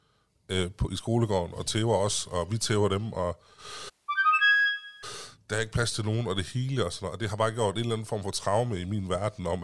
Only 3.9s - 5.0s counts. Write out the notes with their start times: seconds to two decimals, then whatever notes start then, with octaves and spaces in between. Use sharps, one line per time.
4.08 D6
4.16 G6
4.24 D#6
4.32 E7
4.40 G#6